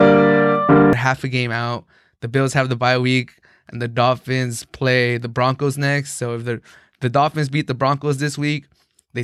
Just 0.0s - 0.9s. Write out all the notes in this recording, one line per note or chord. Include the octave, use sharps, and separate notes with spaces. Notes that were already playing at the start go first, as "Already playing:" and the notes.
Already playing: D3 G3 A#3 D5
D3 G3 A#3